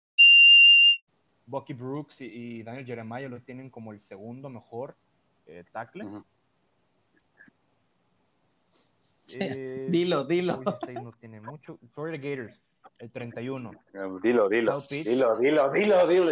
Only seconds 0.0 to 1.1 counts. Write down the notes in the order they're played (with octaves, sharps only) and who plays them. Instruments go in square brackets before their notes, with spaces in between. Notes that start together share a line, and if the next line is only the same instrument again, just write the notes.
[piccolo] F7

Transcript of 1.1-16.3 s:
Bucky Brooks y, Daniel Jeremiah lo tienen como el segundo mejor eh, tackle. Eh, dilo, dilo. no tiene mucho. Florida Gators, el 31. Dilo, dilo. Dilo, dilo, dilo, dilo.